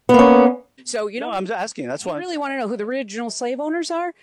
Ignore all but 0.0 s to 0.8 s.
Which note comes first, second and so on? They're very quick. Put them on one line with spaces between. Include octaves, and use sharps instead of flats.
B3 A#3 C#4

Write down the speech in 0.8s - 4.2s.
So you know, No, I'm asking. That's why I really want to know who the original slave owners are?